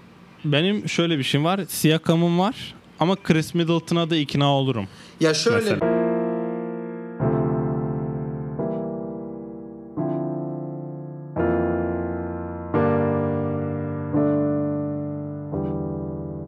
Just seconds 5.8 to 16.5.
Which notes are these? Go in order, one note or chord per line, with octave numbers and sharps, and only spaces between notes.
F3 A#3 E4
D2 C3 F3 A3
E3 G3 A#3 E4
D3 F3 C4 E4
F2 E3 A#3 F4
G2 D3 G3 A#3 D4
G2 D3 A3 D4
E2 D3 G3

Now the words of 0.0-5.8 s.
Benim şöyle bir şeyim var. Siakam'ım var. Ama Chris Middleton'a da ikna olurum. Ya şöyle Mesela.